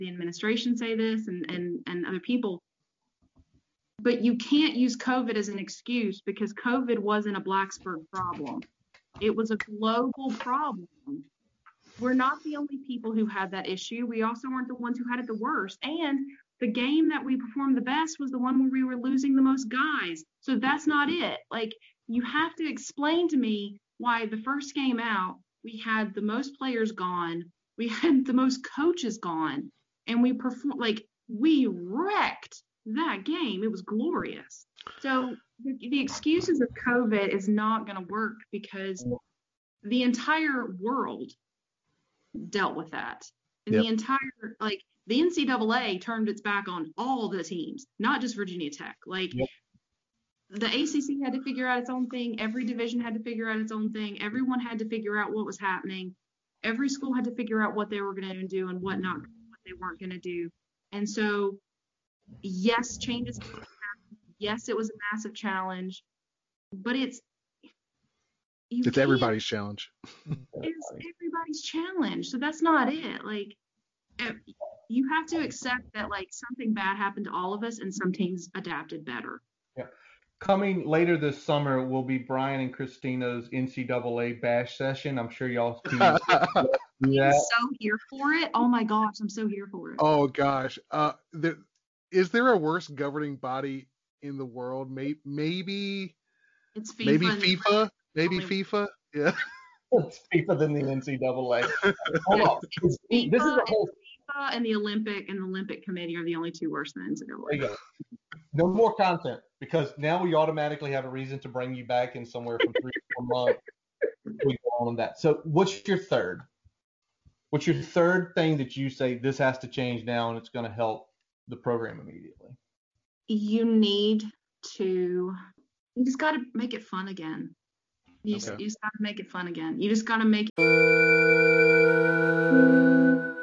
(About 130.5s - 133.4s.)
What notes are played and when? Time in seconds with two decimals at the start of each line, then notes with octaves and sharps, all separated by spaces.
130.58 E3 A#4 B4 D7
132.50 C4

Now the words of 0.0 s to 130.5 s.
the administration say this, and and and other people. But you can't use COVID as an excuse because COVID wasn't a Blacksburg problem. It was a global problem. We're not the only people who had that issue. We also weren't the ones who had it the worst. And the game that we performed the best was the one where we were losing the most guys. So that's not it. Like, you have to explain to me why the first game out, we had the most players gone, we had the most coaches gone, and we performed like we wrecked that game. It was glorious. So the, the excuses of COVID is not going to work because the entire world dealt with that. And Yep. the entire like the NCAA turned its back on all the teams, not just Virginia Tech. Like Yep. The ACC had to figure out its own thing. Every division had to figure out its own thing. Everyone had to figure out what was happening. Every school had to figure out what they were going to do and what not, what they weren't going to do. And so, yes, changes. Yes, it was a massive challenge, but it's It's everybody's challenge. it's everybody's challenge. So that's not it. Like, you have to accept that like something bad happened to all of us, and some teams adapted better. Coming later this summer will be Brian and Christina's NCAA bash session. I'm sure y'all can do I'm so here for it. Oh my gosh, I'm so here for it. oh gosh. Uh, there, is there a worse governing body in the world? Maybe, maybe, It's FIFA. maybe FIFA. Maybe Only- FIFA. Yeah. It's FIFA than the NCAA. Hold on. This is a whole. FIFA and the Olympic and the Olympic Committee are the only two worse than NCAA. There NCAA. you go. No more content because now we automatically have a reason to bring you back in somewhere from three to four months. We go on that. So, what's your third? What's your third thing that you say this has to change now and it's going to help the program immediately? You need to. You just got to make it fun again. You just, Okay. you just got to make it fun again. You just got to make